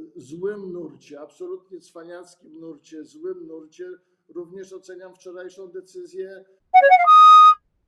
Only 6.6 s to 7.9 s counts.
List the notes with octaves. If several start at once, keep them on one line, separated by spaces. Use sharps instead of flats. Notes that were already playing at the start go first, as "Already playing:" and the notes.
F#5
C#5
F#5
F5
D#6